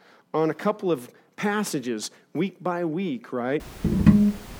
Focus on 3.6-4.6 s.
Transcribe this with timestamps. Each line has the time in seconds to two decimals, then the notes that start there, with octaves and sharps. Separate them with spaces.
3.84 F4
3.92 G3
3.99 E4
4.06 G#3